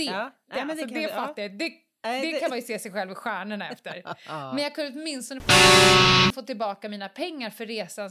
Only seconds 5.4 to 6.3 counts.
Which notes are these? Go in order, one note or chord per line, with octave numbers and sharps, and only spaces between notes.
C2 F#3 G3 D4 F#4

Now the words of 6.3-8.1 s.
få tillbaka mina pengar för resan